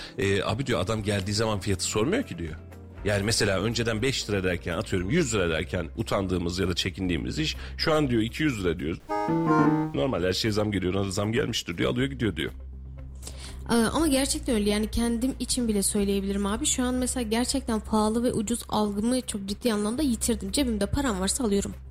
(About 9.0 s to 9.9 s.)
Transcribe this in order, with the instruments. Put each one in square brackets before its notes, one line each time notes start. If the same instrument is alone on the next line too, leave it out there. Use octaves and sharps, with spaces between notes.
[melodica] D#4 G#4
[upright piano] E3 [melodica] D4
[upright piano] D#3 [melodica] F4 A#4
[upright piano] D3
[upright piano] D#3 [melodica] D4